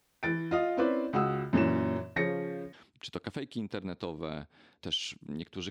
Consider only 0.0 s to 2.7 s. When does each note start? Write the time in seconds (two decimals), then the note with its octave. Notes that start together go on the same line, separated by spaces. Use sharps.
0.23 E3 A6 D7
0.51 F4 D#5 F5
0.77 C4 C#4 E4 B4 C5 D5
1.13 C#2 F#4 D#6 E6
1.53 F#2 A#2 E3 C#4 E7
2.16 C#3 F3 C#4 A#6 C#7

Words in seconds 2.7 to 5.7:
czy to kafejki internetowe, też niektórzy